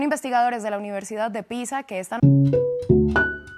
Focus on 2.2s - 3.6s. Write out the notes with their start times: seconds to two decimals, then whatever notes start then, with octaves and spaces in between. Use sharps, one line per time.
2.23 C#3
2.53 B4
2.89 D2
3.16 F#6